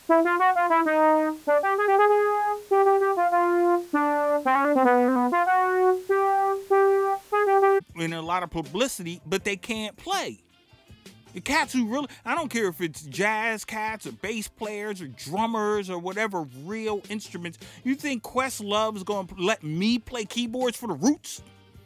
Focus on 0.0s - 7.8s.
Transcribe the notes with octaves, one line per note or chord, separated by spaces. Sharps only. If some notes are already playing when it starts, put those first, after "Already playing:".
E4
F4
F#4
F4
E4
D#4
D4
G4
G#4
G4
G#4
G#4
G4
G4
G4
F4
F4
D4
C4
C#4
D4
C4
B3
C4
B3
F4
F#4
G4
G4
G#4
G4
G4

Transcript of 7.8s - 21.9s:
and a lot of publicity, but they can't play. The cats who really, I don't care if it's jazz cats or bass players or drummers or whatever real instruments. You think Questlove's gonna let me play keyboards for the Roots?